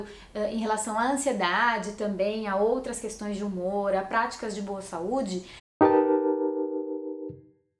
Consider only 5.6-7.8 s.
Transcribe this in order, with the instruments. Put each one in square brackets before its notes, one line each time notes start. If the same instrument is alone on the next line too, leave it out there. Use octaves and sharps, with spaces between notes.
[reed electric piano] D#4 G4 A#4 B4 A5